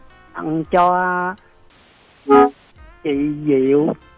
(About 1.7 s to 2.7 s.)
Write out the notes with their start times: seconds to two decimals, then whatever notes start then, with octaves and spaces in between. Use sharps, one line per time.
2.26 C#4
2.29 G#4
2.32 B3